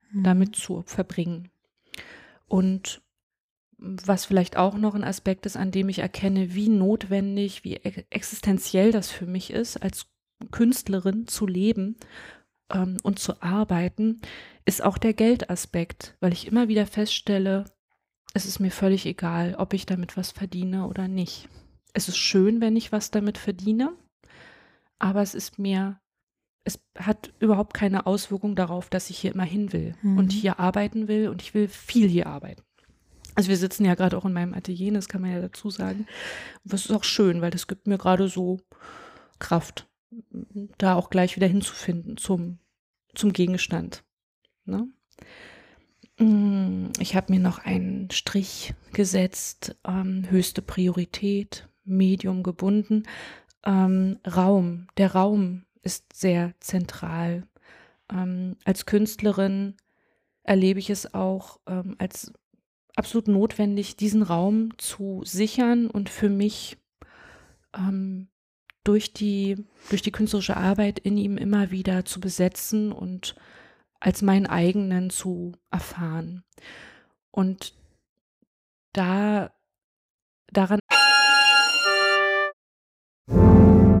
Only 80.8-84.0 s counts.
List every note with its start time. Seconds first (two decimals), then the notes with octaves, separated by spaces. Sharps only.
80.91 G#5 F6
81.85 G4 D5
83.32 G#1 F2 A#2 F3 G3 A3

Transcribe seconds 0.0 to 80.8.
mhm. damit zu verbringen. Und was vielleicht auch noch ein Aspekt ist, an dem ich erkenne, wie notwendig, wie existenziell das für mich ist, als Künstlerin zu leben ähm, und zu arbeiten, ist auch der Geldaspekt, weil ich immer wieder feststelle, es ist mir völlig egal, ob ich damit was verdiene oder nicht. Es ist schön, wenn ich was damit verdiene, aber es ist mir, es hat überhaupt keine Auswirkung darauf, dass ich hier immer hin will mhm. und hier arbeiten will und ich will viel hier arbeiten. Also wir sitzen ja gerade auch in meinem Atelier, das kann man ja dazu sagen. Das ist auch schön, weil das gibt mir gerade so Kraft, da auch gleich wieder hinzufinden zum, zum Gegenstand. Ne? Mm, ich habe mir noch einen Strich gesetzt, ähm, höchste Priorität, Medium gebunden. Ähm, Raum, der Raum ist sehr zentral. Ähm, als Künstlerin erlebe ich es auch ähm, als absolut notwendig, diesen Raum zu sichern und für mich ähm, durch die, durch die künstlerische Arbeit in ihm immer wieder zu besetzen und als meinen eigenen zu erfahren. Und da, daran